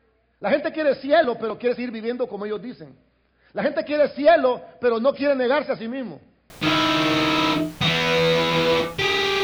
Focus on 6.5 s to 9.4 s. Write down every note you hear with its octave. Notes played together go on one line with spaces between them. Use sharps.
D#3 E4
E3 B3
G4 G#4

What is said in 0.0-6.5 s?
La gente quiere cielo, pero quiere seguir viviendo como ellos dicen. La gente quiere cielo, pero no quiere negarse a sí mismo.